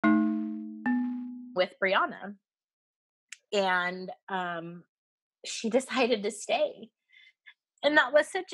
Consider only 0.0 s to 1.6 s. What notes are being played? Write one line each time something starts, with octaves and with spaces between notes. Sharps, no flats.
A3 D#4
B3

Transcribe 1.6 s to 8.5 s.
with Brianna. And um, she decided to stay. And that was such